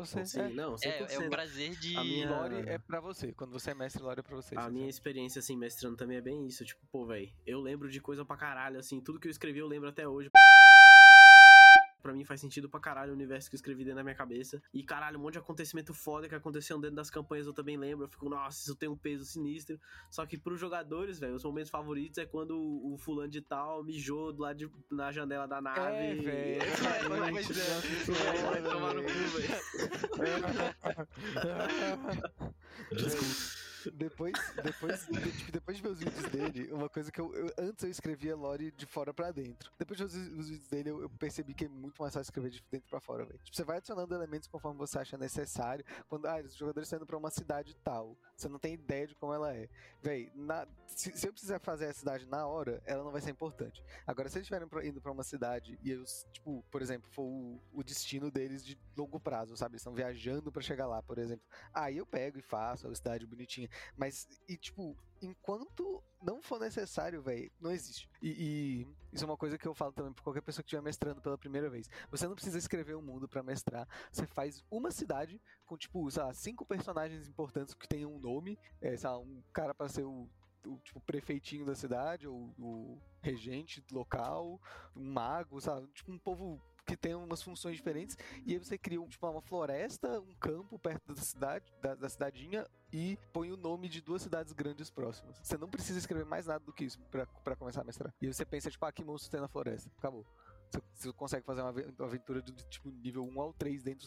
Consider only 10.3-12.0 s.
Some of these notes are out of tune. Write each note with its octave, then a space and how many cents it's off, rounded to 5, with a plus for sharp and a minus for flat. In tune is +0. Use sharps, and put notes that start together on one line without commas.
G5 -5